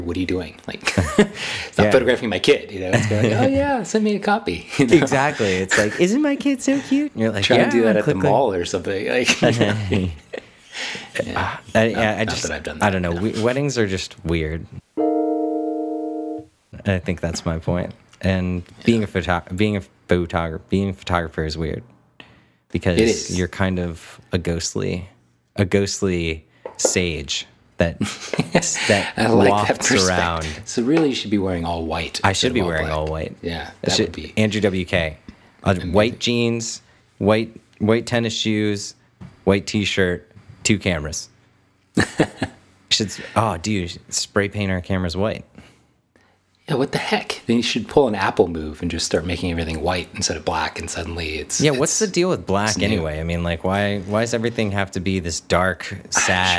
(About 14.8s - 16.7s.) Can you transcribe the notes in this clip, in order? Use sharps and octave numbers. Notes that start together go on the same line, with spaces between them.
D#4 A4 A#4 D#5 F5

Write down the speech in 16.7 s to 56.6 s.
I think that's my point. And being a photo, being a photographer, being a photographer is weird because is. you're kind of a ghostly, a ghostly sage that that I like that wafts perspective. around. So really, you should be wearing all white. I should be of wearing black. all white. Yeah, I that should- would be. Andrew WK. Uh, white jeans, white white tennis shoes, white t-shirt, two cameras. should oh dude, spray paint our cameras white. Yeah, what the heck? Then you should pull an Apple move and just start making everything white instead of black, and suddenly it's Yeah, what's the deal with black anyway? I mean, like, why why does everything have to be this dark, I'm sad?